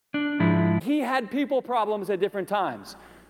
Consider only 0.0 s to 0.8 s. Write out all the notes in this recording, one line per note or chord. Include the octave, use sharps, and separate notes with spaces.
D4
G#2 F3 G#3 E4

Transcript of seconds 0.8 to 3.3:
He had people problems at different times.